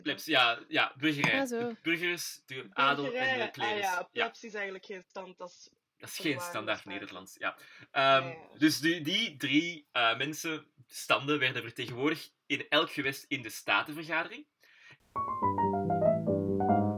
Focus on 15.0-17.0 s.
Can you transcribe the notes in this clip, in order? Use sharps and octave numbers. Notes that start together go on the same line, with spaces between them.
C#6
C6
G2 B5
A#5
G3
F5
E3
F5
D#5
A1 E5
G2 D5
G3
F#5
G#2 F5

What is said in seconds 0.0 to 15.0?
Plebs, ja, ja burgerij. Ja, zo. De burgers, de adel en de klerus. Ah ja, ja. plebs is eigenlijk geen stand. Dat is... Dat is geen standaard. Nederlands. Ja. Ehm, Ja. Dus die, die drie eh, mensen, standen, werden vertegenwoordigd in elk gewest in de Statenvergadering.